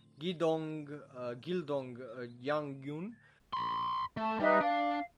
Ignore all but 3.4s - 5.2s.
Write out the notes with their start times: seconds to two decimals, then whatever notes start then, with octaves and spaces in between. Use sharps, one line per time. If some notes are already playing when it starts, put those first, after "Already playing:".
3.53 B5 C6
4.17 A3 A5
4.40 G3 D#4 B4 E5
4.61 D4 F5